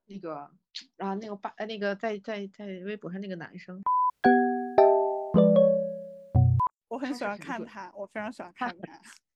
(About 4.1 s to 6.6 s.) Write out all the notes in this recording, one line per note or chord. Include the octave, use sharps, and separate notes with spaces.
B3 G4 F#5 G#6
G4 D#5 E5 G5 A5
F3 G#3 B4 D5
C#5
F#2 B2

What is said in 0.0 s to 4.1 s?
那个，然后那个八呃那个在在在微博上那个男生，